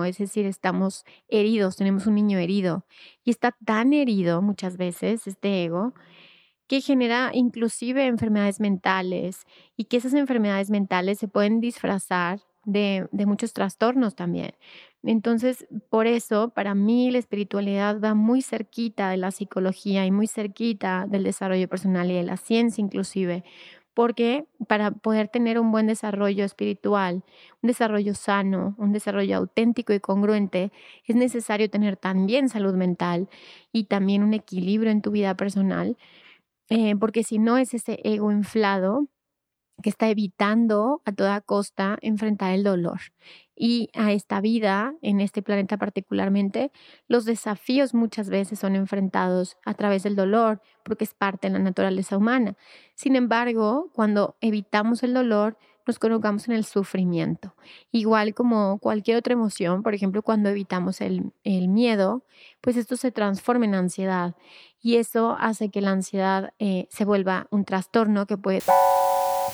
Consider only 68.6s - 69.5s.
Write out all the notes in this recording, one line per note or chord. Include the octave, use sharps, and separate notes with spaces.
C#5 F#5 G5 A5 B5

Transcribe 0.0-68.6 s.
es decir, estamos heridos, tenemos un niño herido y está tan herido muchas veces este ego que genera inclusive enfermedades mentales y que esas enfermedades mentales se pueden disfrazar de, de muchos trastornos también. Entonces, por eso, para mí la espiritualidad va muy cerquita de la psicología y muy cerquita del desarrollo personal y de la ciencia inclusive, porque para poder tener un buen desarrollo espiritual, un desarrollo sano, un desarrollo auténtico y congruente, es necesario tener también salud mental y también un equilibrio en tu vida personal, eh, porque si no es ese ego inflado que está evitando a toda costa enfrentar el dolor. Y a esta vida, en este planeta particularmente, los desafíos muchas veces son enfrentados a través del dolor, porque es parte de la naturaleza humana. Sin embargo, cuando evitamos el dolor, nos colocamos en el sufrimiento. Igual como cualquier otra emoción, por ejemplo, cuando evitamos el, miedo, pues esto se transforma en ansiedad y eso hace que la ansiedad eh, se vuelva un trastorno que puede